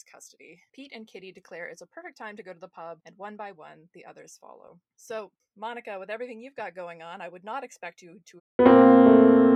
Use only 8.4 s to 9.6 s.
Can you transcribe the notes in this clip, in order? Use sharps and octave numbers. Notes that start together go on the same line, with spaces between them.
B3
A#2 A#3 C4
A3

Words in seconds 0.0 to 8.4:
custody. Pete and Kitty declare it's a perfect time to go to the pub, and one by one, the others follow. So, Monica, with everything you've got going on, I would not expect you to